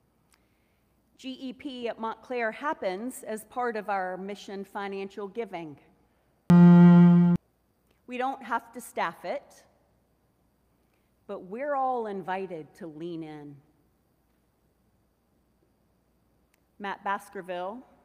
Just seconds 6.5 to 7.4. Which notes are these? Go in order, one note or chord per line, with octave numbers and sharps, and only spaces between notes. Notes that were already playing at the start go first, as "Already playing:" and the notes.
Already playing: F3